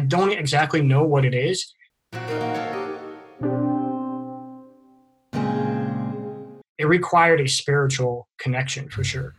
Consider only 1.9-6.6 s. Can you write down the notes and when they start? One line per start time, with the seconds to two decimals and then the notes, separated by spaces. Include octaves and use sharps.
2.13 A#2 C4 F#4
2.28 C4 D#4 A#4
2.41 A#3 F#5
2.54 A4 A#4 C#5
2.73 G4 D#5
3.41 B2 C4 D4 G4
5.33 A#2 C#3 G#3 C4 G#4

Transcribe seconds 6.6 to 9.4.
it required a spiritual connection for sure.